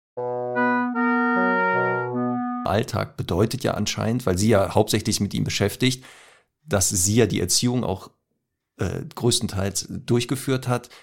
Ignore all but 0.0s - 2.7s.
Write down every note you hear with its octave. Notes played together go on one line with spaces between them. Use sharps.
B2
B3 B4
B3 A#4
F#3
B2
B3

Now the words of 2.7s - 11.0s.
Alltag, bedeutet ja anscheinend, weil sie ja hauptsächlich mit ihm beschäftigt, dass sie ja die Erziehung auch äh, größtenteils durchgeführt hat.